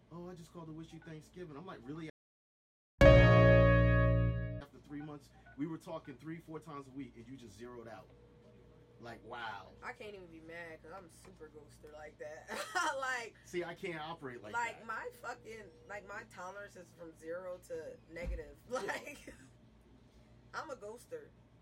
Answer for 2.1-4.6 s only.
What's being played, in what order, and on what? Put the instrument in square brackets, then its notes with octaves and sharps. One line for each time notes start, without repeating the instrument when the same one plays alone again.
[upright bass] A#1 [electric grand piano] C#5 D#5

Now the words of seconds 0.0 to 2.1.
Oh, I just called to wish you Thanksgiving. I'm like, really?